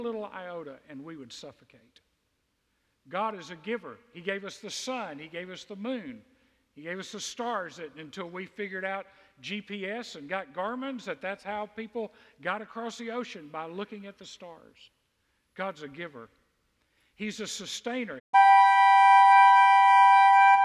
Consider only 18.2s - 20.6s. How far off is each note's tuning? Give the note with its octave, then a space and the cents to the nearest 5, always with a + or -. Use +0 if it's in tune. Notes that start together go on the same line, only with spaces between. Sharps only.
G5 +0 B5 -15